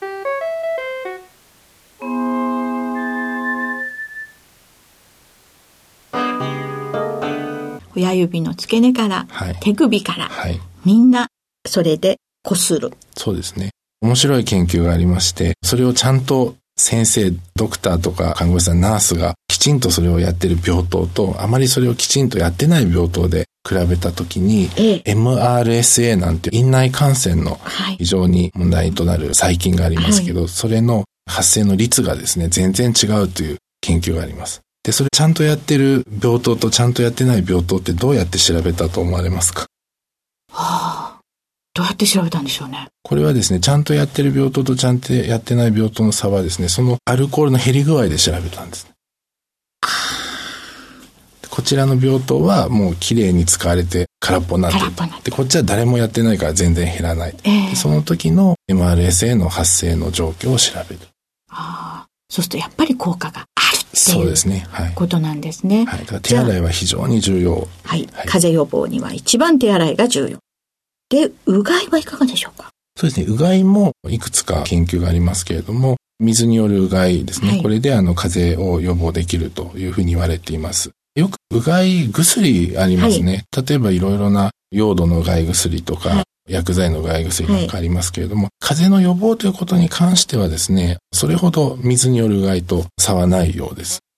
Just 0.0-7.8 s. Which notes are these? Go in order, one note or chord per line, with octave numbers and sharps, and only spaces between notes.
G4
C#5
E5
E5
C5
F#4
B3 E4 G#4 C5
A6
F#3 G#3 A#3 B3 D4
C#3 G#3 G4
A3 A#3 A4 D#5
D3 B3 F#5 G5 E6